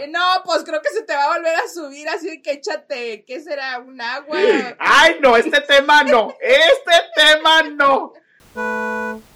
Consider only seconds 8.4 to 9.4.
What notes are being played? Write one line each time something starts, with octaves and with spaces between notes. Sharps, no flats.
A3 B4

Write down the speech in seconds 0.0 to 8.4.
no, pues creo que se te va a volver a subir, así que échate, ¿qué será? ¿Un agua? Ay, no, este tema no. Este tema no.